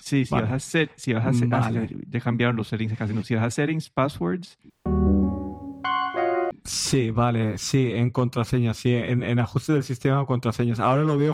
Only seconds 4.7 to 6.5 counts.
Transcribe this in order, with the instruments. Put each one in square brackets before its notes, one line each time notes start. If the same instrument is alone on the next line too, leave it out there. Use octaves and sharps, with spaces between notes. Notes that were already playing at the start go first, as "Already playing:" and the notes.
[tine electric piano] D#2 G3 F#4
G2
C#4
F#5 C6 C#6 F#6
F4 F#4 C#5 D#5 F5 F#5